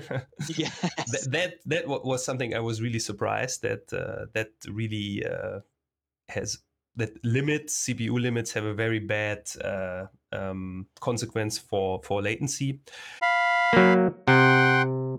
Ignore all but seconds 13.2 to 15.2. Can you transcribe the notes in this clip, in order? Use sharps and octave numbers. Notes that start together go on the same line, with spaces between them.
F5 B5
F#3 A#3
C3 F#5 G5 C6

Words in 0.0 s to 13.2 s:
yes. that, that that was something I was really surprised that uh, that really uh, has that limits CPU limits have a very bad uh, um, consequence for for latency.